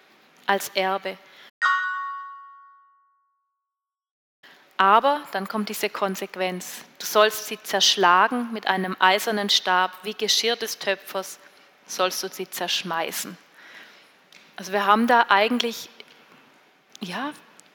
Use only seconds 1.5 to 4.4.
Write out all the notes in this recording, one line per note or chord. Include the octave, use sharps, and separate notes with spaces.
C#6 D#6 F6 F#6 A#6